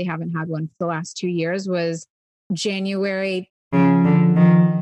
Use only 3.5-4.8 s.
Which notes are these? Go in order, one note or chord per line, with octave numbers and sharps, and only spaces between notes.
C#3 F3
D3
D#3 F3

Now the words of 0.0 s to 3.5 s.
haven't had one for the last two years, was January